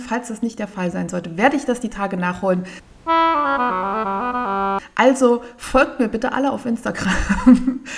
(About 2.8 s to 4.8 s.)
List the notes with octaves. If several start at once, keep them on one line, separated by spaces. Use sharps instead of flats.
E4
D4
C#4
B3
F#3
G3
A3
G3
B3
B3
G3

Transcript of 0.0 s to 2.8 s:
Falls das nicht der Fall sein sollte, werde ich das die Tage nachholen.